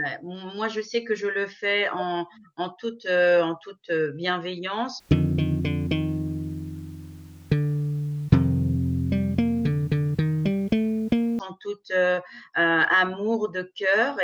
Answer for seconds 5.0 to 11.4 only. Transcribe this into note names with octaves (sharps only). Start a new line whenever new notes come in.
F2 D3 D#3
D#3
D3
D#3
D3
F2 C3 D#3
G3
A#3
D3
D3
D#3
G3
A3
A#3